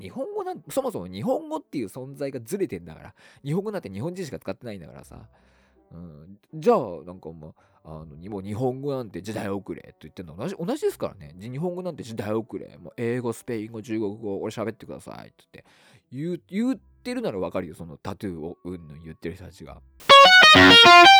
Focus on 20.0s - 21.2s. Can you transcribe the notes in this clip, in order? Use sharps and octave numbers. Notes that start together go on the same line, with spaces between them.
C#5
F#5
D#5
F#2
A#4
F4
G5